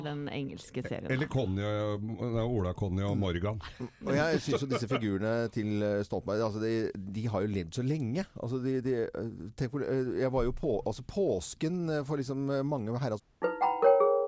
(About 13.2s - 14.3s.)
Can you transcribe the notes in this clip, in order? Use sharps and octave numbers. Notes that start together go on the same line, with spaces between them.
D#4 E4 B4
F#5 G5 A#5 B5
A#4 C#5 G5
G#4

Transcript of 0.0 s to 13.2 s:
er den engelske serien. Eller Conny, Ola Conny og Morgan. Og jeg syns jo disse figurene til eh, Stoltenberg altså de, de har jo levd så lenge. Altså de, de, tenk hvor, eh, jeg var jo på altså Påsken eh, for liksom eh, mange herrer,